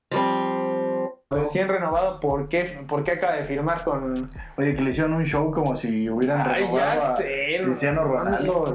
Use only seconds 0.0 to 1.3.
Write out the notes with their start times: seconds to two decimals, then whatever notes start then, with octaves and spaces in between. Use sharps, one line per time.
0.11 F3 G3 C4